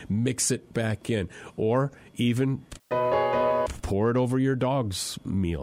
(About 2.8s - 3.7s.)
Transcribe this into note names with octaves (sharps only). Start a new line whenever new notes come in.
B2 B4 D#5
G#4 C#5
B3 B4 D#5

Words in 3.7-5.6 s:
pour it over your dog's meal.